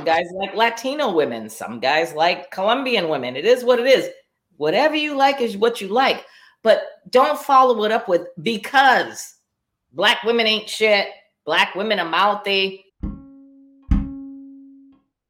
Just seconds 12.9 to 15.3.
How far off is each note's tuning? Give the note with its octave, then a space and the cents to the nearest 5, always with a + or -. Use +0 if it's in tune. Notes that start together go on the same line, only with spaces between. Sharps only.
C#4 -25
C#4 -25